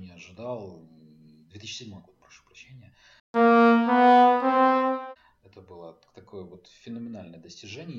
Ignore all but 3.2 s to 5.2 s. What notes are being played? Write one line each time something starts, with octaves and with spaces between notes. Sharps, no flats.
A#3
B3
C4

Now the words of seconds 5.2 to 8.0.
это было такое вот феноменальное достижение.